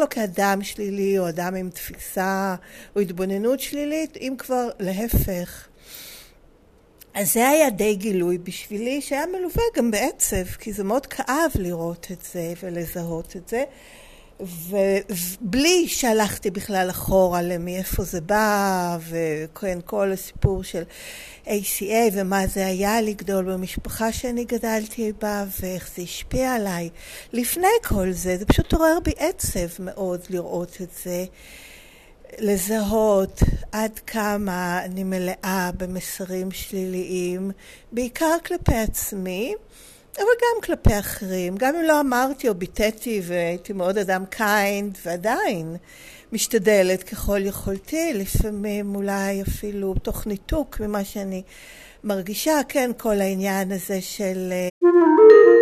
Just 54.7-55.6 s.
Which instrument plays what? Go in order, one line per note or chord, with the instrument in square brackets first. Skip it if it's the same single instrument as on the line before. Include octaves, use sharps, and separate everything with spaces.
[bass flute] F4
F4
E4
D#4
A4
[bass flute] G#4 [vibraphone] A#4
[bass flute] F4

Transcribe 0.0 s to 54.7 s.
לא כאדם שלילי או אדם עם תפיסה או התבוננות שלילית, אם כבר להפך. אז זה היה די גילוי בשבילי, שהיה מלווה גם בעצב, כי זה מאוד כאב לראות את זה ולזהות את זה. ובלי שהלכתי בכלל אחורה למאיפה זה בא, וכן, כל הסיפור של ACA ומה זה היה לגדול במשפחה שאני גדלתי בה ואיך זה השפיע עליי. לפני כל זה, זה פשוט עורר בי עצב מאוד לראות את זה, לזהות עד כמה אני מלאה במסרים שליליים, בעיקר כלפי עצמי. אבל גם כלפי אחרים, גם אם לא אמרתי או ביטאתי והייתי מאוד אדם kind, ועדיין משתדלת ככל יכולתי, לפעמים אולי אפילו תוך ניתוק ממה שאני מרגישה, כן, כל העניין הזה של,